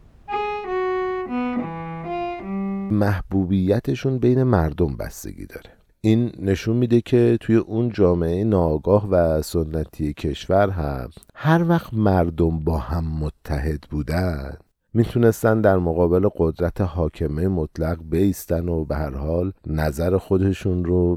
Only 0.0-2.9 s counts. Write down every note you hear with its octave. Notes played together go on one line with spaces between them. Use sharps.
G#4
F#4
B3
E3
F4
G3